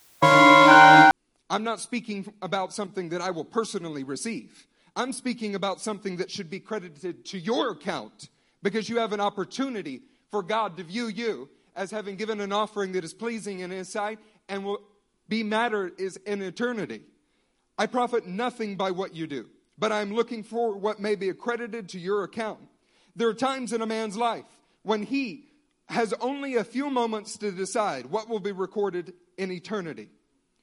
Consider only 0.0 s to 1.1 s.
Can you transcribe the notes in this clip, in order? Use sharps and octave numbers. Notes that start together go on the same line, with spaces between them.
D#3 D4 C#5 F5 B5 C6
G5 A#5 F#6